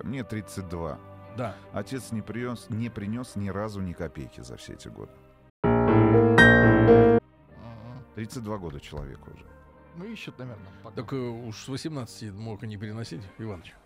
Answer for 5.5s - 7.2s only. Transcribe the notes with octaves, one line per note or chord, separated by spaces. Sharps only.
A#1
A2
A#3
A#1 G6 A#6
A2
A#3